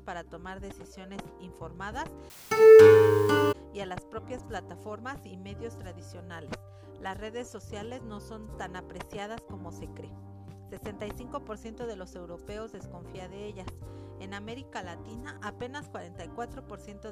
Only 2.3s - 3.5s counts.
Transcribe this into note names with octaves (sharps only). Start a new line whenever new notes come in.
A4
G#2
D4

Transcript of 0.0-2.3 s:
para tomar decisiones informadas